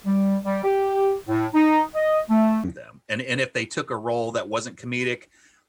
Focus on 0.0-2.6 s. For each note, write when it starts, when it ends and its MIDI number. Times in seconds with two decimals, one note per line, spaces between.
0.06 0.37 55
0.45 0.62 55
0.64 1.15 67
1.28 1.46 45
1.54 1.83 63
1.95 2.19 75
2.30 2.61 57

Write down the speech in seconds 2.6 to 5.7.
of them. And and if they took a role that wasn't comedic,